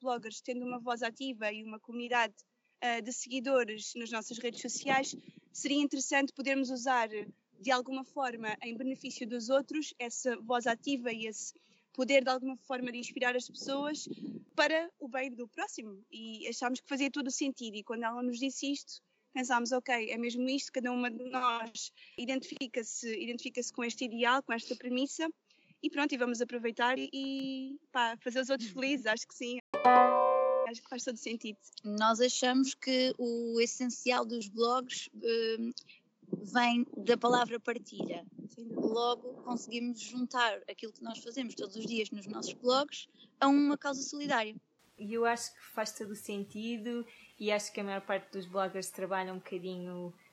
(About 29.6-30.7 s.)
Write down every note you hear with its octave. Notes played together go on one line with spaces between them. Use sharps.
D5
B3
C5